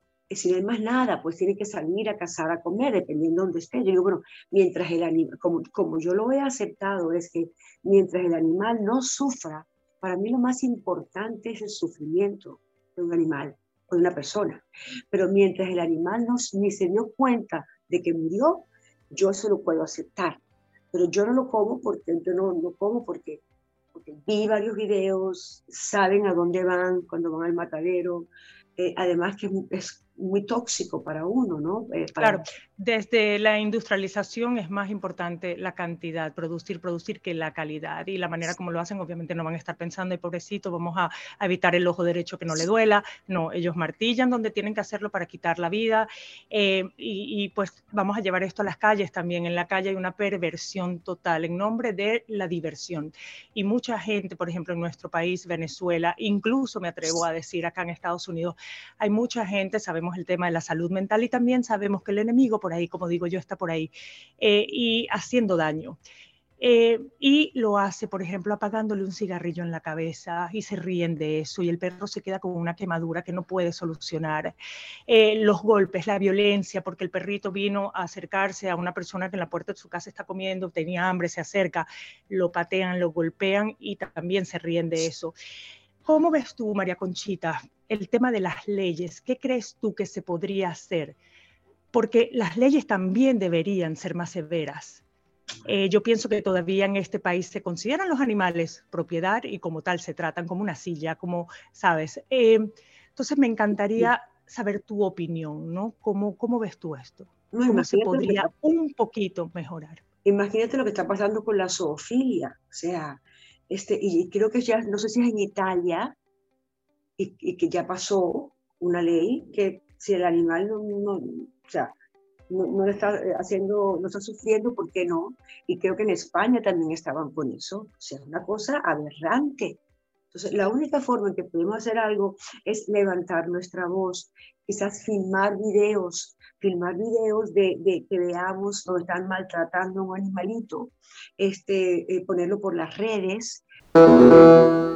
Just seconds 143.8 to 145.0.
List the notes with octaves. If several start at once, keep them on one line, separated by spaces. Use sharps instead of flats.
E3
E2
B2
E3